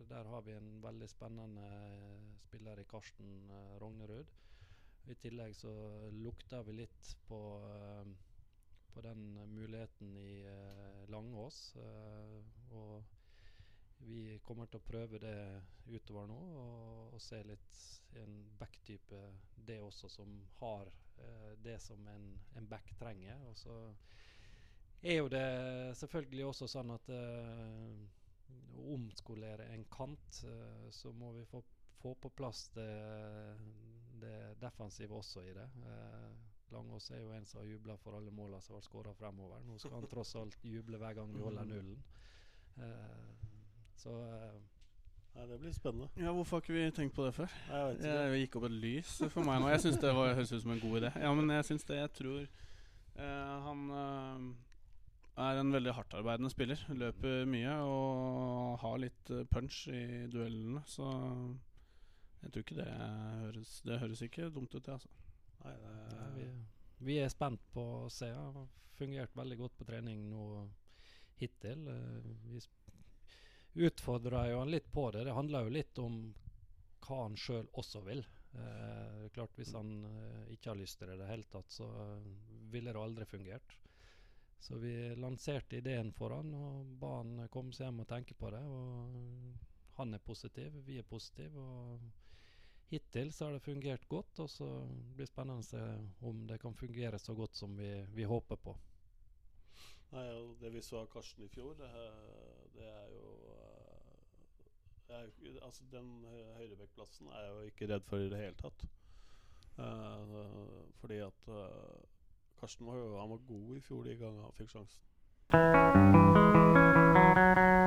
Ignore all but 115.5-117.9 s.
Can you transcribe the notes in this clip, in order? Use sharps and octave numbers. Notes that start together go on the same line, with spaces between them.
E3
C#4
G2
E3
G#3
E3
C#4
E3
F#3
F#3
F#3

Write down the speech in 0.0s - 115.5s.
Der har vi en veldig spennende eh, spiller i Karsten uh, Rognerud. I tillegg så lukter vi litt på, uh, på den muligheten i uh, Langås. og vi kommer til å prøve det utover nå, og, og se litt en back-type, det også, som har det som en, en back trenger. Og så er jo det selvfølgelig også sånn at uh, å omskolere en kant, uh, så må vi få, få på plass det, det, defensive også i det. Uh, Langås er jo en som har jubla for alle målene som har skåra fremover. Nå skal han tross alt juble hver gang vi holder nullen. nullen. så Nei, Det blir spennende. Ja, Hvorfor har ikke vi tenkt på det før? Jeg, jeg gikk opp et lys for meg nå. Jeg syns det var, høres ut som en god idé. Ja, men jeg syns det. Jeg tror han er en veldig hardtarbeidende spiller. Løper mye og har litt punch i duellene. Så jeg tror ikke det høres Det høres ikke dumt ut, det, altså. Nei, det Nei, vi, vi, er spent på å se. Har fungert veldig godt på trening nå hittil. Eh, vi utfordrer jo han litt på det. Det handler jo litt om hva han sjøl også vil. Eh, klart Hvis han eh, ikke har lyst til det i det hele tatt, så ville det aldri fungert. Så vi lanserte ideen for han og ba han komme seg hjem og tenke på det. Og han er positiv, vi er positive. Og hittil så har det fungert godt, og så blir det spennende å se om det kan fungere så godt som vi, vi håper på. Nei, Det vi så av Karsten i fjor, det, det er jo er, altså Den høyrebekkplassen er jeg jo ikke redd for i det hele tatt. Uh, fordi at uh, Karsten var jo han var god i fjor de gangene han fikk sjansen.